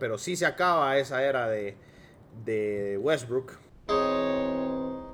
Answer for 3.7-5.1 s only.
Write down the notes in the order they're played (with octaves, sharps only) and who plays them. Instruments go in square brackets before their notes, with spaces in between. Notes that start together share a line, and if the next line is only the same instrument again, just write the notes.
[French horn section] B2 E3 C4 [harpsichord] G#3 D#4 [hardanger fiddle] C#5